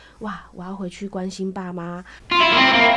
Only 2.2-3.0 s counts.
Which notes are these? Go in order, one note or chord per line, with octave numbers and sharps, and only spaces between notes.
F4
E4
A#3
C4
A#3